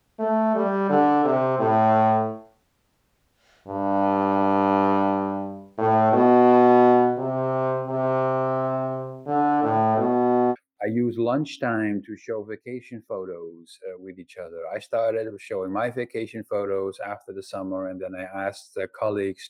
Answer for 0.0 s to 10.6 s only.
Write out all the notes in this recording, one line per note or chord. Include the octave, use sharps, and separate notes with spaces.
A3
G3
D3
C3
A2
G2
A2
B2
C3
C3
D3
A2
B2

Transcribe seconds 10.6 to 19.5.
I use lunchtime to show vacation photos uh, with each other. I started showing my vacation photos after the summer, and then I asked the colleagues